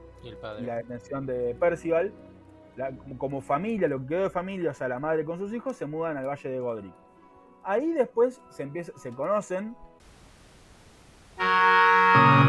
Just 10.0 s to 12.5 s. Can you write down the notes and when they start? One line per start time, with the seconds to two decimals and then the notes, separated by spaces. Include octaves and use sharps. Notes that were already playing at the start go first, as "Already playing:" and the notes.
11.39 F#3 A#4
12.15 A#2 C#3 D#6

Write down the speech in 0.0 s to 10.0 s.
Y el y padre. la detención de Percival, la- como- como familia, lo que quedó de familia, o sea, la madre con sus hijos, se mudan al Valle de Godric. Ahí después se, empieza, se conocen